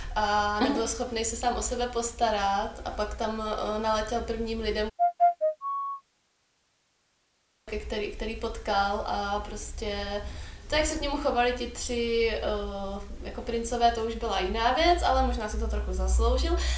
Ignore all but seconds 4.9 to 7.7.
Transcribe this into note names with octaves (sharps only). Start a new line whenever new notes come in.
F5
F5
D#5
C#6